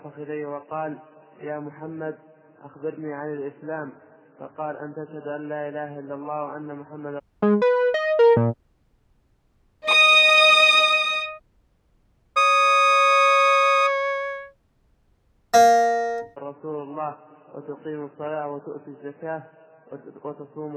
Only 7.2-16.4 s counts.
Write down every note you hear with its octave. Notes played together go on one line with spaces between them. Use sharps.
G#3
B4
D#5
A#4
A#2
D#5 D#6
C#5 D#6
A#3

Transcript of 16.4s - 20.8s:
رسول الله وتقيم الصلاة وتؤتي الزكاة وتصوم